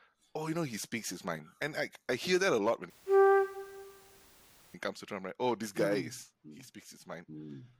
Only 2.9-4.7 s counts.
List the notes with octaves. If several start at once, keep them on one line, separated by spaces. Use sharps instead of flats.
G4